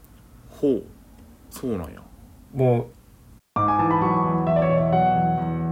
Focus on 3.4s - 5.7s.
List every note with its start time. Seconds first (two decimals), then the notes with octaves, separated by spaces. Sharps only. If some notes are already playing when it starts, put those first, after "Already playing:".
3.56 G#2 D6
3.68 G#5
3.79 E3 A5
3.91 B5
4.02 F#3 C#6
4.24 E2
4.47 E2 E5
4.56 D5
4.62 C#5
4.69 B2
4.77 E5
4.92 F#3 F#5
5.15 E2
5.38 E2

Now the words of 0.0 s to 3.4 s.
ほう。そうなんや。もう